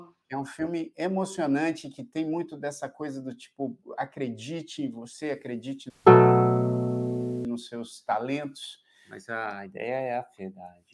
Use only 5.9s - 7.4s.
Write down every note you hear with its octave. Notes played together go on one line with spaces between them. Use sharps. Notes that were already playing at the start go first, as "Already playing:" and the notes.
B2 F#3 A3 A4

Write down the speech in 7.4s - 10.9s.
nos seus talentos. Mas a ideia é a verdade.